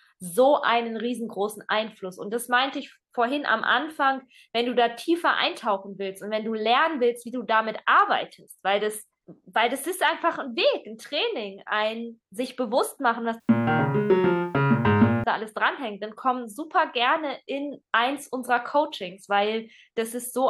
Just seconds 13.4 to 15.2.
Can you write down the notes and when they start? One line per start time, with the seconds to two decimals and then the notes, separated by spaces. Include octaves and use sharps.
13.49 A#2
13.67 D#3
13.79 C#3
13.94 G#3
14.10 F#3
14.24 F3
14.55 C#3
14.71 A#2
14.85 G#2
15.01 A#2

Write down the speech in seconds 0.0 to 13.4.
so einen riesengroßen Einfluss. Und das meinte ich vorhin am Anfang, wenn du da tiefer eintauchen willst und wenn du lernen willst, wie du damit arbeitest, weil das weil das ist einfach ein Weg, ein Training, ein sich bewusst machen, was